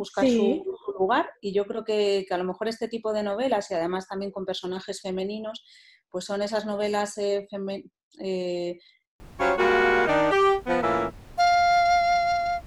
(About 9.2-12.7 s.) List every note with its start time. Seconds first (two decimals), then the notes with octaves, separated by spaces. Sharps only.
9.39 F#3 G3 C#4 F4 C5 C#5
9.58 G3 G#3 A#3 F4 F#4
10.07 D#3 D4 D#4
10.31 G4
10.67 F3 B3
10.82 A2 E3 A#3 C#4 F4 E5
11.38 F5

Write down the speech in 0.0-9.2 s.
Buscar su, lugar. Y yo creo que, que, a lo mejor este tipo de novelas, y además también con personajes femeninos, pues son esas novelas